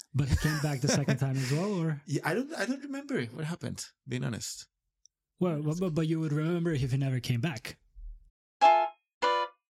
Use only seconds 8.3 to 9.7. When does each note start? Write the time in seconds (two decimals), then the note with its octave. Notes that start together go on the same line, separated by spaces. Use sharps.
8.61 F4 A4 E5 G#5
9.22 F4 B4 D5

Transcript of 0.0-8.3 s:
But he came back the second time as well, or Yeah. I don't, I don't remember what happened, being honest. well, but, but, you would remember if he never came back.